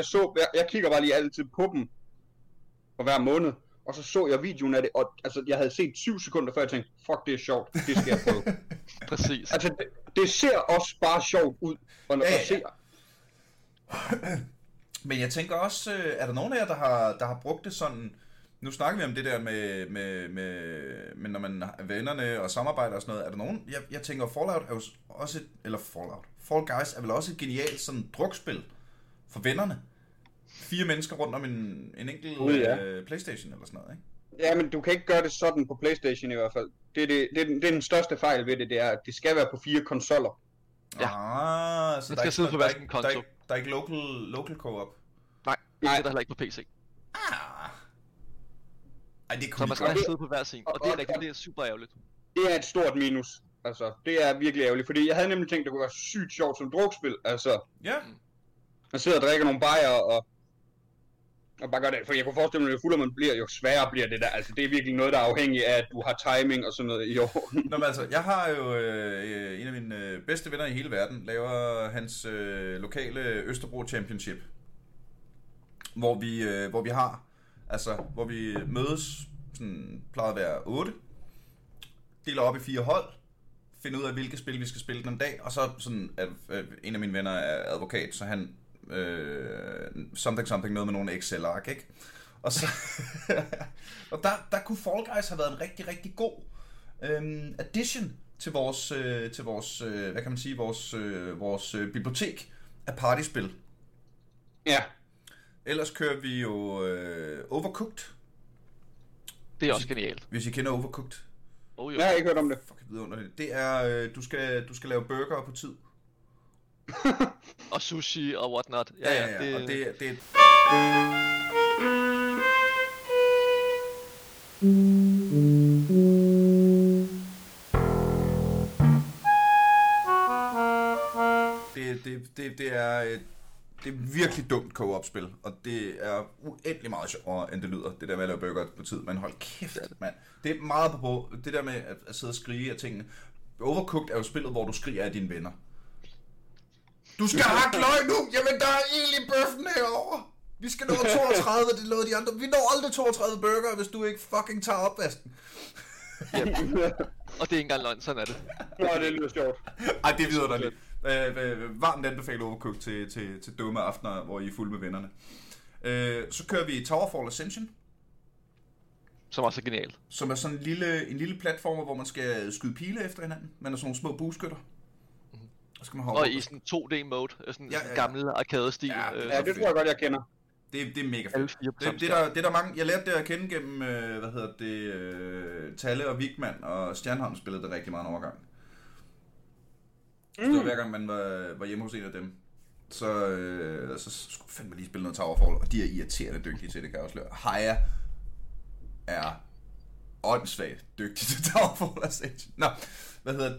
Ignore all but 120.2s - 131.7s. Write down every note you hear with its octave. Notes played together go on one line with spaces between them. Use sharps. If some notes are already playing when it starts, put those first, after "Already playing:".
C#5 D5
D3 G#5
F5
A#4
B3
C5
B4
G3
D3
F#3
E1
D3 D#3 G#3 A#3
G#5
F#4
B3
A#3
D5
A#3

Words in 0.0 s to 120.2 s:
så, jeg, jeg kigger bare lige altid på dem for hver måned. Og så så jeg videoen af det, og altså, jeg havde set 7 sekunder før jeg tænkte, fuck det er sjovt, det skal jeg prøve. Præcis. altså, det, det ser også bare sjovt ud, og når Ja, ja, ja. Men jeg tænker også, øh, er der nogen af jer, der har, der har brugt det sådan, Nu snakker vi om det der med, med, med, med når man er vennerne og samarbejder og sådan noget. Er der nogen? Jeg, jeg tænker, Fallout er jo også... Et, eller Fallout. Fall Guys er vel også et genialt sådan drukspil for vennerne. Fire mennesker rundt om en, en enkelt Gud, ja. øh, Playstation eller sådan noget, ikke? Ja, men du kan ikke gøre det sådan på Playstation i hvert fald. Det er, det, det, er, den- det er den største fejl ved det, det er, at det skal være på fire konsoller. Ja. Ah, så Man der er skal ikke, sidde på der, er hver sin ikke, der, er konto. ikke, der er ikke local, local co-op. Nej, Nej. det er der heller ikke på PC. Ah. Ej, det Så kunne man vi skal sidde på hver sin, og det er rigtigt, det er super ærgerligt. Det er et stort minus. Altså, det er virkelig ærgerligt, fordi jeg havde nemlig tænkt, det kunne være sygt sjovt som drukspil. Altså, Ja, man sidder og drikker nogle bajer og, og bare gør det. For jeg kunne forestille mig, at jo fuldere man bliver, jo sværere bliver det der. Altså, det er virkelig noget, der er afhængig af, at du har timing og sådan noget i år. Nå, men altså, jeg har jo øh, en af mine øh, bedste venner i hele verden, laver hans øh, lokale Østerbro Championship. Hvor vi, øh, hvor vi har, altså, hvor vi mødes, sådan, plejer at være 8, deler op i fire hold, finder ud af, hvilke spil vi skal spille den dag, og så sådan, at, øh, en af mine venner er advokat, så han, øh, something something, noget med nogle Excel-ark, ikke? Og så, og der, der kunne Fall Guys have været en rigtig, rigtig god øhm, addition til vores, øh, til vores øh, hvad kan man sige, vores, øh, vores øh, bibliotek af partyspil. Ja, Ellers kører vi jo øh, Overcooked, Det er også genialt. hvis I kender Overcooked. Oh, jo. jeg har ikke hørt om det. Fuck, vidunderligt. Det er, øh, du skal, du skal lave burger på tid. Og sushi og whatnot. Ja, ja, ja. Det... Og det, det,